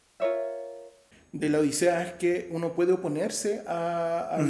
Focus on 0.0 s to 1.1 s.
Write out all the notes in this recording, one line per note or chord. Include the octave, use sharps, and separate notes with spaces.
F4 A#4 C#5 E5